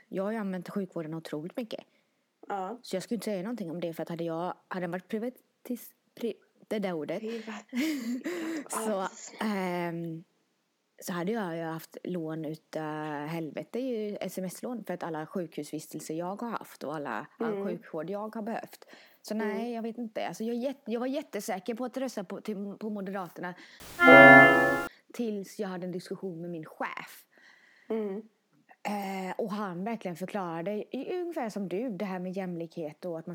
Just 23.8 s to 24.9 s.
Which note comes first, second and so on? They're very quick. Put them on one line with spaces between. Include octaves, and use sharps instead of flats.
F4 C4 E3 C#3